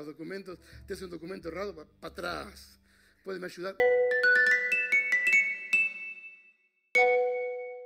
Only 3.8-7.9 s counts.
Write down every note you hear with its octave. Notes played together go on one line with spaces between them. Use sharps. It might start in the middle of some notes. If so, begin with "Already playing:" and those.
Already playing: B4 F#5 B6
A6
F#6
A6
A6
B6
E7
C#7
B6
E7
C#7
E7
B4 F#5 C#7